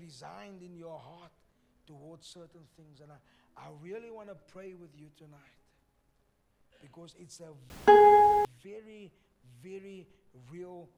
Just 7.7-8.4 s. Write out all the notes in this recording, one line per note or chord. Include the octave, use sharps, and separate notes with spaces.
G#4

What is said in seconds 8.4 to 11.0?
very, very real